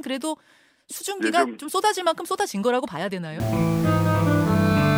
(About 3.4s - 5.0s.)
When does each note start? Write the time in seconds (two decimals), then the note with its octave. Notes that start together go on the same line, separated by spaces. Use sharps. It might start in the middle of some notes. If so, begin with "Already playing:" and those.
Already playing: A2
3.53 E3
3.84 G#2 D#4
4.04 D#4
4.15 E3
4.25 D4
4.45 G2 A3
4.77 D3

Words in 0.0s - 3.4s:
그래도 수증기가 네, 좀- 좀 쏟아질 만큼 쏟아진 거라고 봐야 되나요?